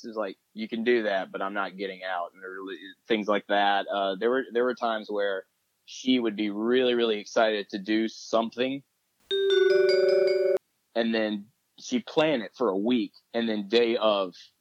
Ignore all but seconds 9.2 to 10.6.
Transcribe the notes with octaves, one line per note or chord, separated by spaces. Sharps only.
G4
F#4
D5
C#5
D5
C#5